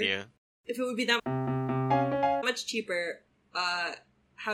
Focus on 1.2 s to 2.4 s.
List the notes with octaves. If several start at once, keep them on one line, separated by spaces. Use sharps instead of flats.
C3
C3
C3
C#4 F5 G#5
C#4
F5 G#5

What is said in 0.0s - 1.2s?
cheaper- you. If it would be that